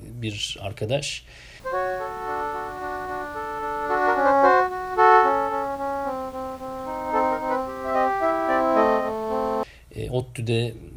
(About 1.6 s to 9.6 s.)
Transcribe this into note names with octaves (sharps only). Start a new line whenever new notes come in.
C5
F#4 C#5
A4
D4
F#4
D4
D4
A4
D4
F#4 A4
A#4
C#4
C5
F#4 C5
F#4
F#4 A4
C#4
C#4
C#4
C4
C4
C4
D#4
C4 A4
A#4
C4
B4
G4
E5
G4 D#5
E4 E5
C4 D5
A3 D#5
A3
C4